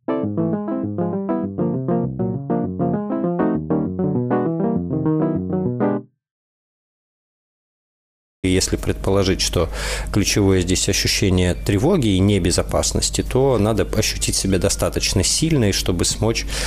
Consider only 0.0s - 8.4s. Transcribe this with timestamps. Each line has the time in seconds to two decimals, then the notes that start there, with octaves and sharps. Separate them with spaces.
0.08 C4 E4 A4 D5
0.23 G#2
0.37 E3 A3
0.53 G#3
0.68 C4 E4
0.84 G#2
0.98 F3 G#3
1.13 G3
1.29 B3 E4
1.43 G2
1.58 D3 F3 A#3
1.74 C3
1.88 F3 A#3
2.03 C2
2.19 A#2 F#3
2.34 C#3
2.50 F3 A#3 D4
2.64 F#2
2.80 C#3 F3 A#3
2.94 G#3
3.10 C4 E4
3.24 F3
3.39 A3 C4 D#4 F#4
3.55 D#2
3.70 D#3 G3 A#3 C#4
3.85 F#2
3.99 D3 F#3
4.15 B2
4.30 G#3 B3 D4 F#4
4.46 E3
4.60 G3 A#3
4.76 F2
4.91 C3 D#3
5.05 D#3
5.20 F#3 B3 E4
5.35 F#2
5.50 D#3 F#3
5.65 B2
5.81 G#3 B3 D4 G4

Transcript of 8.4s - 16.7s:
И если предположить, что ключевое здесь ощущение тревоги и небезопасности, то надо ощутить себя достаточно сильной, чтобы смочь